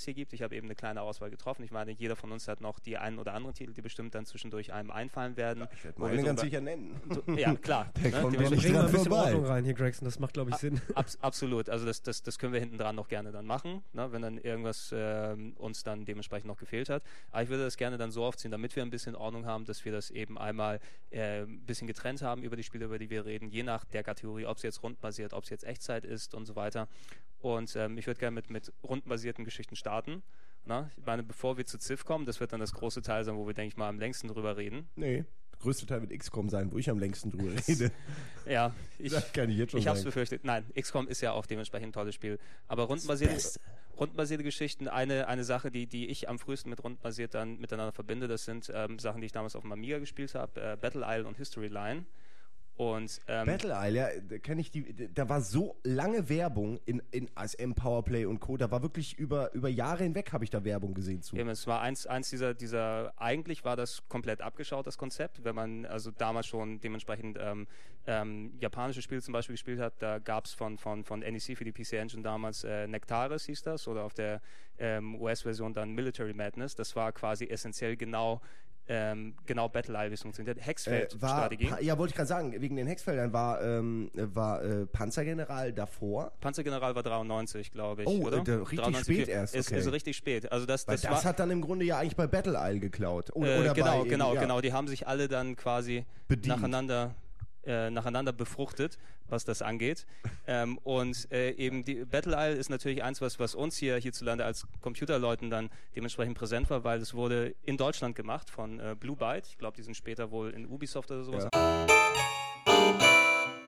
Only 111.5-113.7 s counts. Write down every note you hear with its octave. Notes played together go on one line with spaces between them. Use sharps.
E2 E4
A4 C5 D#5 G5 A5
C#5 G#5 A#5
G3 G#3 A#3 D4 D#4
C4 E4 B4 C#5 D5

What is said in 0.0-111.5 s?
hier gibt, ich habe eben eine kleine Auswahl getroffen. Ich meine, jeder von uns hat noch die einen oder anderen Titel, die bestimmt dann zwischendurch einem einfallen werden. Ich werde wir meine ganz sicher nennen. Ja, klar. Der ne, kommt dementsprechend- nicht bring mal dran ein bisschen vorbei. Ordnung rein hier, Gregson. Das macht, glaube ich, Sinn. Abs absolut, also das, das, das können wir hinten dran noch gerne dann machen, ne, wenn dann irgendwas ähm, uns dann dementsprechend noch gefehlt hat. Aber ich würde das gerne dann so aufziehen, damit wir ein bisschen Ordnung haben, dass wir das eben einmal äh, ein bisschen getrennt haben über die Spiele, über die wir reden, je nach der Kategorie, ob es jetzt rundbasiert, ob es jetzt Echtzeit ist und so weiter. Und ähm, ich würde gerne mit, mit rundenbasierten Geschichten starten. Ne? Ich meine, bevor wir zu Civ kommen, das wird dann das große Teil sein, wo wir, denke ich mal, am längsten drüber reden. Nee, der größte Teil wird XCOM sein, wo ich am längsten drüber rede. Ja, ich, Das kann ich jetzt schon ich habe es befürchtet. Nein, XCOM ist ja auch dementsprechend ein tolles Spiel. Aber rundenbasierte, rundenbasierte Geschichten, eine, eine Sache, die, die ich am frühesten mit rundenbasiert dann miteinander verbinde, das sind ähm, Sachen, die ich damals auf dem Amiga gespielt habe, äh, Battle Isle und History Line. Und ähm, Battle Isle, ja, da kenne ich die, da war so lange Werbung in, in ASM, Powerplay und Co. Da war wirklich über, über Jahre hinweg habe ich da Werbung gesehen zu. Eben, es war eins, eins dieser, dieser, eigentlich war das komplett abgeschaut, das Konzept. Wenn man also damals schon dementsprechend ähm, ähm, japanische Spiele zum Beispiel gespielt hat, da gab es von, von, von NEC für die PC Engine damals äh, Nectaris hieß das oder auf der ähm, US-Version dann Military Madness. Das war quasi essentiell genau ähm, genau Battle Isle, wie es funktioniert. Äh, war, Hexfeld-Strategie. Pa- ja, wollte ich gerade sagen, wegen den Hexfeldern war, ähm, war äh, Panzergeneral davor. Panzergeneral war 93, glaube ich. Oh, oder? äh, richtig 93, spät erst, Ist, okay. ist richtig spät. Also das, Weil das, das, hat dann im Grunde ja eigentlich bei Battle Isle geklaut. Oder, Äh, genau, bei, genau, ja. genau. Die haben sich alle dann quasi Bedient. nacheinander äh, nacheinander befruchtet, was das angeht. ähm, und äh, eben die Battle Isle ist natürlich eins, was, was uns hier hierzulande als Computerleuten dann dementsprechend präsent war, weil es wurde in Deutschland gemacht von äh, Blue Byte. Ich glaube, die sind später wohl in Ubisoft oder sowas Ja.